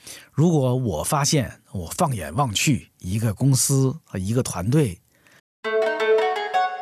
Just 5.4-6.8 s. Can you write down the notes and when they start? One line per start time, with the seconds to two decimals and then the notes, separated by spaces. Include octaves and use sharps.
5.64 A3
5.82 F#4
5.86 D#4
6.00 A3
6.18 D#4
6.21 F#4
6.36 G#4
6.54 C#5 F#5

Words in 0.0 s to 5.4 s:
如果我发现我放眼望去，一个公司和一个团队，